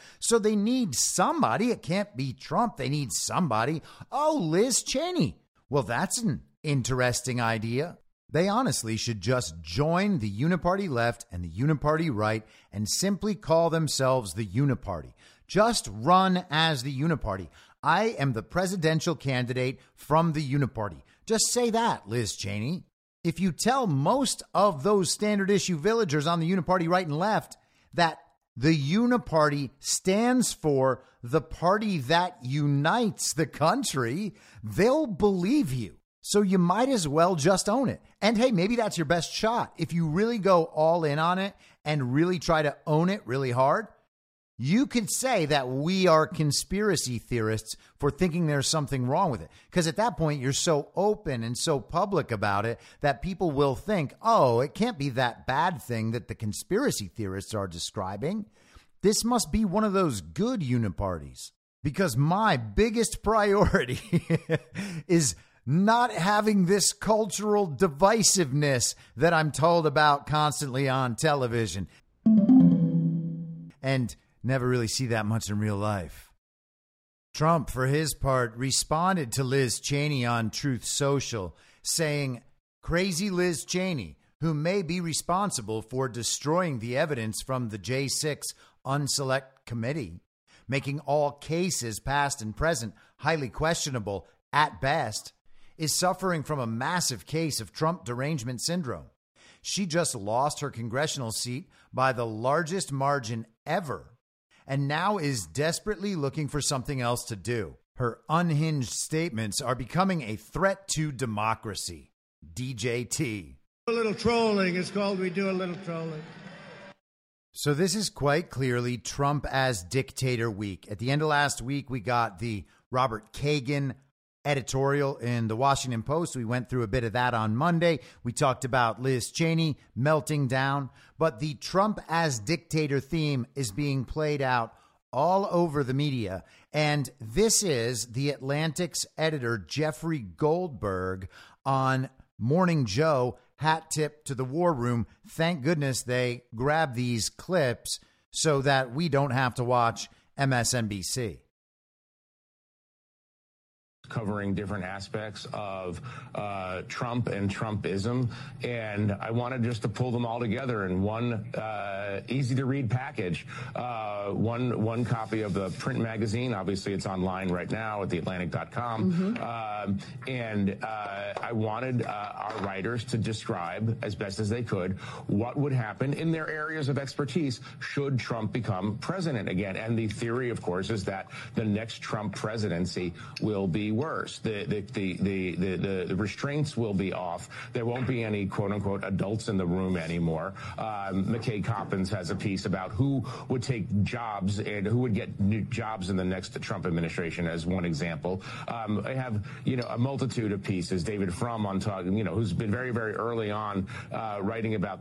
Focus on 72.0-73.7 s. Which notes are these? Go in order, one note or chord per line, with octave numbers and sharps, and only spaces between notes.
A3
G3
C4
F3
E3